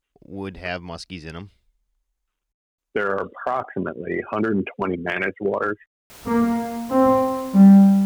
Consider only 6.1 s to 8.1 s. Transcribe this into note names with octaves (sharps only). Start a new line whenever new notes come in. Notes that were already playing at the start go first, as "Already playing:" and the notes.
A#3
C4
G3